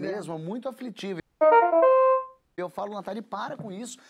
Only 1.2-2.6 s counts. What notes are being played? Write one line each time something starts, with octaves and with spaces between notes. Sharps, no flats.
D#4
A#4
F4
E4
C5